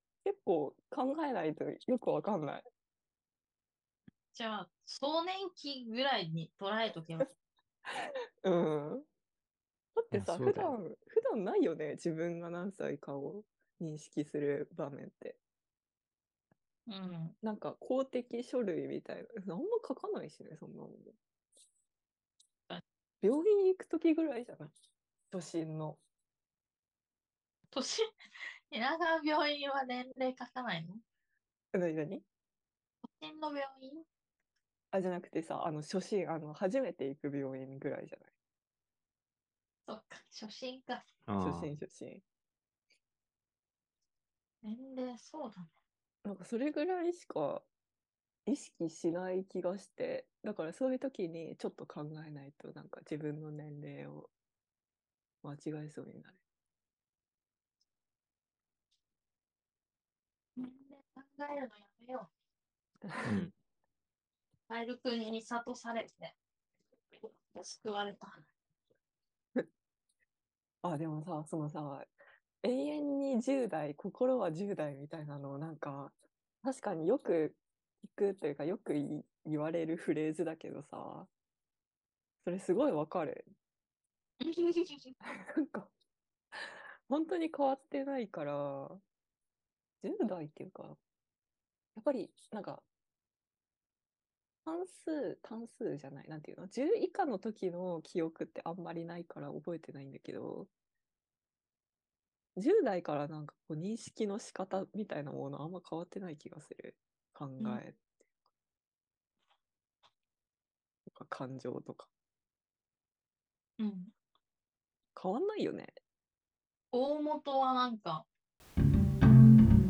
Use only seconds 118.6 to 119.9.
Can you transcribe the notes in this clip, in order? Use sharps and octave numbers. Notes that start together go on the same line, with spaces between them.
E2 C#3
G3
C3 A3
C2 G2
F#3 B3